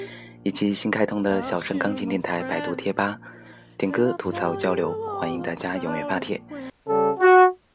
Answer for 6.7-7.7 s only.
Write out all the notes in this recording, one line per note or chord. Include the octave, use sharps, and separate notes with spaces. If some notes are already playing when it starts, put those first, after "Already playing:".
C#3 G3 A4
F#4